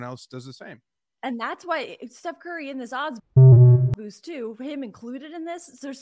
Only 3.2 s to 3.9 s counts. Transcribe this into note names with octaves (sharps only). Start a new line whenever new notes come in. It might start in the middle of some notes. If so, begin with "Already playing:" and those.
C3
A#2
B2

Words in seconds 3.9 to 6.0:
boost too, him included in this. There's